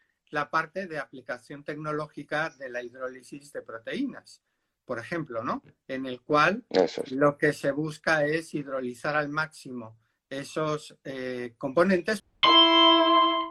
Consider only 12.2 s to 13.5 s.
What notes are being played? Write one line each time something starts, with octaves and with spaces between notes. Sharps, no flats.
E4 C6